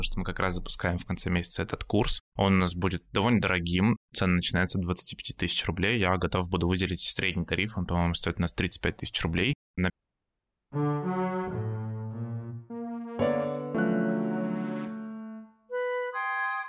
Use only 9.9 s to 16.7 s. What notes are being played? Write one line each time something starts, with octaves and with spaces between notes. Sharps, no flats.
D3
F#3
A2
A#2
A#3
D3 B3 C#5 D5
F3 F#3 A3 C#4 F#6
B4
G5 C6 D#6 G#6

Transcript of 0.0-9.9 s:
что мы как раз запускаем в конце месяца этот курс. Он у нас будет довольно дорогим, цена начинается от 25 тысяч рублей. Я готов буду выделить средний тариф, он, по-моему, стоит у нас 35 тысяч рублей на